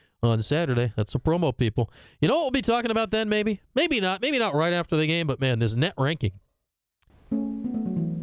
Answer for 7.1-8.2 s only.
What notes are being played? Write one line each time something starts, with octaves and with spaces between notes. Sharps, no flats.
A3 C#4
B3
A3
F#3
E3